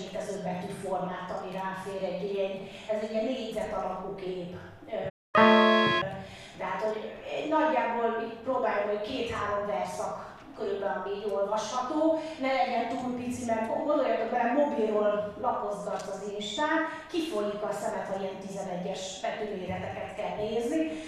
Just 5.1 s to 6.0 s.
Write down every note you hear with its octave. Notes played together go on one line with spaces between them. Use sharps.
A3 F4 C#5 D#5 E5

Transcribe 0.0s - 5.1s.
létező betűformát, ami ráfér egy, egy ez egy ilyen négyzet alakú kép.